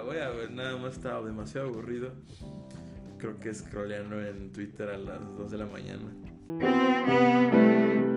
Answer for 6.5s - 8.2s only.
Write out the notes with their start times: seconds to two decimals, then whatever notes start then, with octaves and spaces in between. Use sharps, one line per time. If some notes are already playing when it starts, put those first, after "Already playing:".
Already playing: E3
6.63 B3 C4 F#4
7.07 C3 B3
7.52 G3 A3 C4 E4 B4
7.97 C3